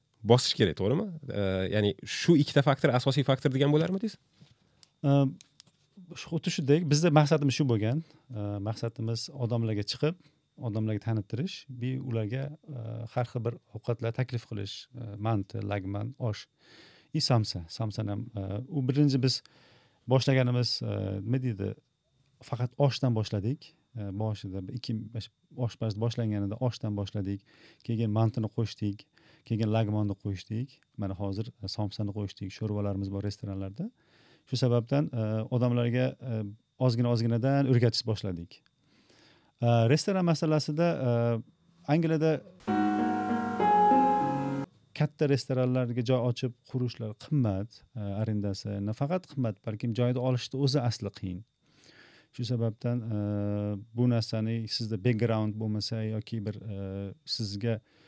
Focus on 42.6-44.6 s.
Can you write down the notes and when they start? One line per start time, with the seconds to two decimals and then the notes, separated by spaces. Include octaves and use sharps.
42.67 G#2 F#4
42.99 A#3
43.29 A#3
43.59 F#3 G#4
43.91 C4
44.21 C#3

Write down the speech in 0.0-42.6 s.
bosish kerak to'g'rimi? E, ya'ni shu ikkita faktor asosiy faktor degan bo'larmidingiz xuddi shunday bizni maqsadimiz shu bo'lgan. Maqsadimiz odamlarga chiqib odamlarga tanittirish ularga har xil bir ovqatlar taklif qilish manti lagman osh и samsa samsani ham u birinchi biz boshlaganimiz э, nima deydi? Faqat oshdan boshladik. Э, boshida ikki oshpaz boshlanganida oshdan boshladik. Keyin mantini qo'shdik. Keyin lagmonni qo'shdik. Mana hozir e, somsani qo'shdik. Sho'rvalarimiz bor restoranlarda. Shu sababdan e, odamlarga e, ozgina ozginadan o'rgatish boshladik. Restoran masalasida angliyada